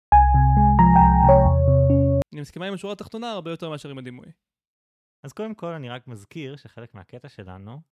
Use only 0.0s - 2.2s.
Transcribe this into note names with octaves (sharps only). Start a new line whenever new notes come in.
C2 G#5
C3
G#3
F3 A#5
G5
C2
C3
C#5
E2
C3
C#4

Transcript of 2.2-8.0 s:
אני מסכימה עם השורה התחתונה הרבה יותר מאשר עם הדימוי. אז קודם כל אני רק מזכיר שחלק מהקטע שלנו